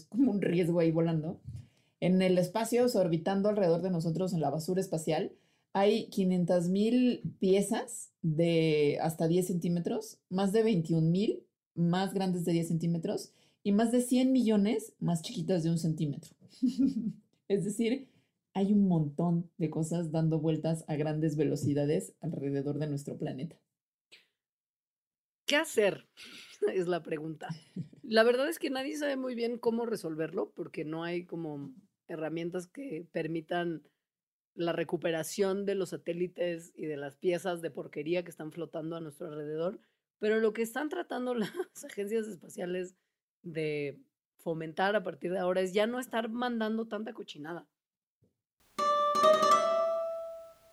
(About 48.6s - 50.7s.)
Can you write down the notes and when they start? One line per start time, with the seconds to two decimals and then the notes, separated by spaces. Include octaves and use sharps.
48.78 D5
49.15 D5
49.23 D#5
49.33 D#5
49.42 D5
49.51 E5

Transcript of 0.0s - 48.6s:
como un riesgo ahí volando, en el espacio, orbitando alrededor de nosotros en la basura espacial, hay 500 mil piezas de hasta 10 centímetros, más de 21 mil más grandes de 10 centímetros y más de 100 millones más chiquitas de un centímetro. es decir, hay un montón de cosas dando vueltas a grandes velocidades alrededor de nuestro planeta. ¿Qué hacer? Es la pregunta. La verdad es que nadie sabe muy bien cómo resolverlo porque no hay como herramientas que permitan la recuperación de los satélites y de las piezas de porquería que están flotando a nuestro alrededor. Pero lo que están tratando las agencias espaciales de fomentar a partir de ahora es ya no estar mandando tanta cochinada.